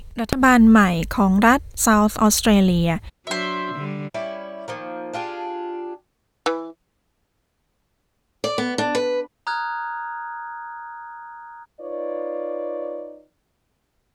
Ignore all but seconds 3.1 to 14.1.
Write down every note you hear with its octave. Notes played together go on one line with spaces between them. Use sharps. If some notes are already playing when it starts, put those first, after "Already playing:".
F#3 D4 C5 E5
D3 G3
G3 C#4 E4 D5
D#3 F3 A#3
D4 F4 G4 G#4
E3
D5
B3
D4
B4
A#5 D#6 F6 F#6 G#6
D#4 F4 B4 C#5 D5